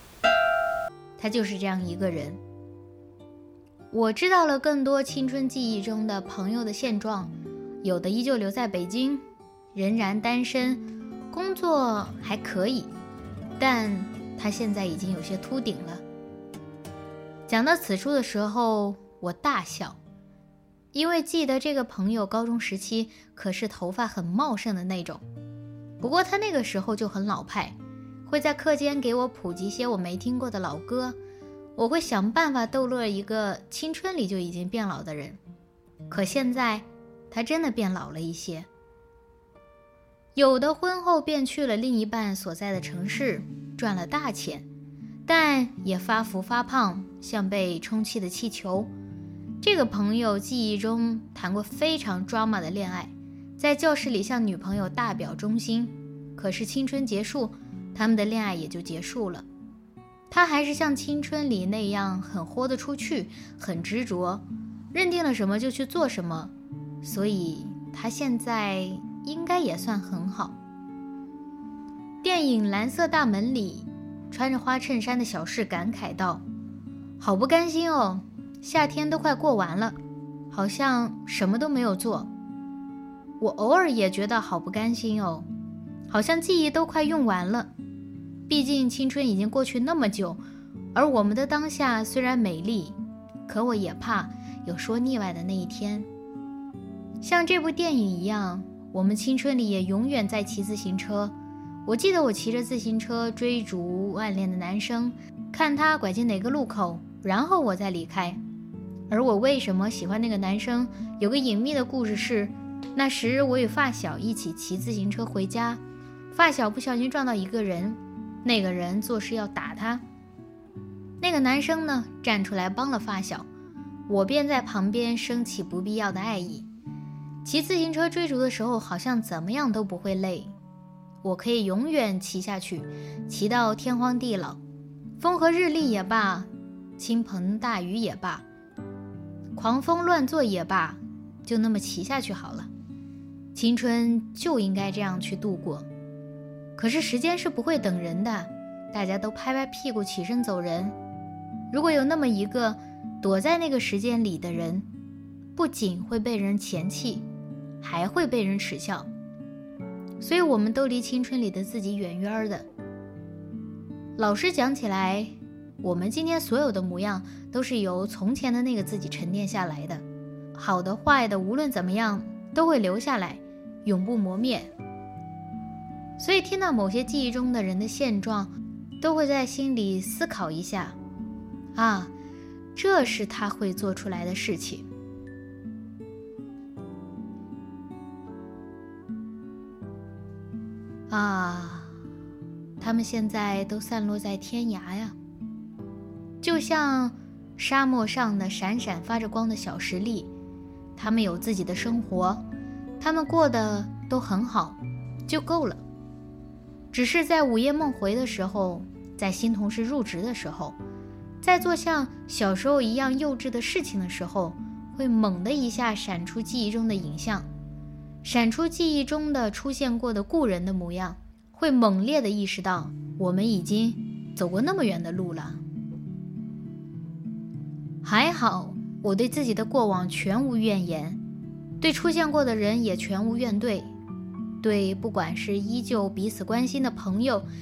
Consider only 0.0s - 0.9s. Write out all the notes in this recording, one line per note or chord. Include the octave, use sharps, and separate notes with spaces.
E5 F5 G5